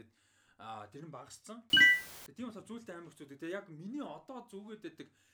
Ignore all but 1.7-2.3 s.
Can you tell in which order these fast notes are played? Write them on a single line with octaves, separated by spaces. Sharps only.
F#7 G6 B6